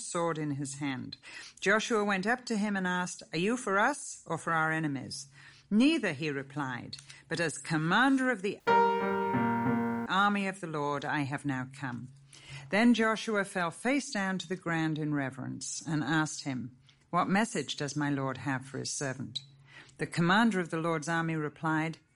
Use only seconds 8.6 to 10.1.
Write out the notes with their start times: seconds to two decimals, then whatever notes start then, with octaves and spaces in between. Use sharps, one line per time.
8.67 G3 A#4
9.00 G3
9.33 A#2
9.66 A#2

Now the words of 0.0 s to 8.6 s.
sword in his hand. Joshua went up to him and asked, Are you for us or for our enemies? Neither, he replied, but as commander of the